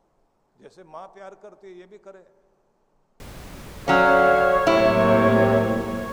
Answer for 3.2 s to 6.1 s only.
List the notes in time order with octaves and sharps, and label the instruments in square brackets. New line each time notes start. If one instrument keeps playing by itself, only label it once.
[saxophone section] D3 F5 [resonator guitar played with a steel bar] F#3 C#4 [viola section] C#5
[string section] A2 F#3 A#3 [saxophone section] C3 [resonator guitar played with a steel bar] E4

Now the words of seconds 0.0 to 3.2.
जैसे माँ प्यार करती है, ये भी करे।